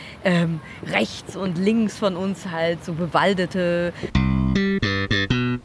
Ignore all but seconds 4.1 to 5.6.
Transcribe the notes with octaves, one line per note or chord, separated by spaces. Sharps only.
C2
G3
G2
G2
B2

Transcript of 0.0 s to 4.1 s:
ähm, rechts und links von uns halt so bewaldete